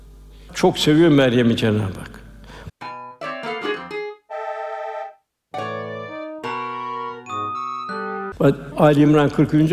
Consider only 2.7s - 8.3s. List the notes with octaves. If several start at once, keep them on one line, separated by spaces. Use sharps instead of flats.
B2 G#5
C4 C#5 D5 E5
A#3 B3 A4 F5
F#3 G#3 A3 D4 F#4 G#4
F2 C4
G#4
A4 D#5 E5 G5 A5
A2 E3 C#5 D5 F#5
D#4
B2 A#4 A#5 B5 C#6 F7
G#2 F#4 D#6 D#7
C#6 E6
G3 A4 F#6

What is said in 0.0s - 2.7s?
Çok seviyor Meryem'i Cenab-ı Hak.